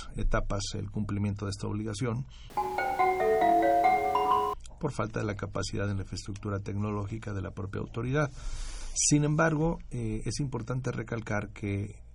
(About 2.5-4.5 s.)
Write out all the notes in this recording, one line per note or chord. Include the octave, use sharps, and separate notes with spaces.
F#4 G#5
C5 G5
F#4 F#5
A4 E5
E4 F5
C#5 F5
G#4 F#5
G#4
B5
G#4
C6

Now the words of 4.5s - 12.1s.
por falta de la capacidad en la infraestructura tecnológica de la propia autoridad. Sin embargo, eh, es importante recalcar que